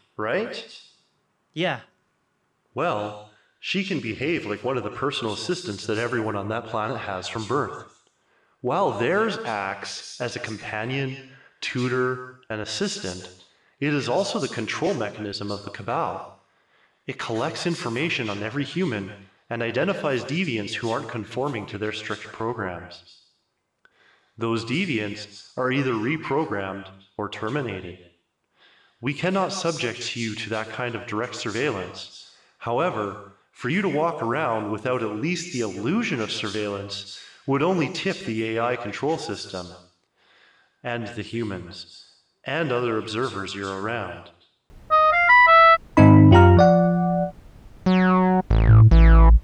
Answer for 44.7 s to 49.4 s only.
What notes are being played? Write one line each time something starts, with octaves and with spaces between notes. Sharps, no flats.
D#5
F5
B5
E5
G#2 D#3 C4 D#4 B5
F#2 F4 G4 A#5 F6
F3 D5 F#5
F#3
A1
A2
A1 E3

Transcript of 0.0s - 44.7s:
right? Yeah. Well, she can behave like one of the personal assistants that everyone on that planet has from birth. While theirs acts as a companion, tutor, and assistant, it is also the control mechanism of the Cabal. It collects information on every human and identifies deviants who aren't conforming to their strict programs. Those deviants are either reprogrammed or terminated. We cannot subject you to that kind of direct surveillance. However, for you to walk around without at least the illusion of surveillance would only tip the AI control system and the humans and other observers you're around.